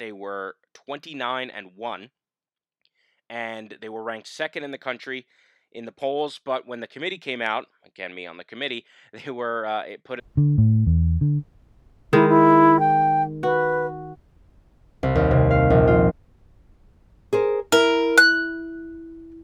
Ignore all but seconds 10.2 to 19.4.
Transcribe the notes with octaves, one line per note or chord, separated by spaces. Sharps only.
D3
A2
E2
D3
D#3 G#3 E4
E4
G5
F#4 B4
C2
D#2
C3
F5
A#1
F4
G#4 A#4 C5
E4 A#4
F#6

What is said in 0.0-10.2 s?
They were 29 and 1, and they were ranked second in the country in the polls. But when the committee came out, again, me on the committee, they were uh, put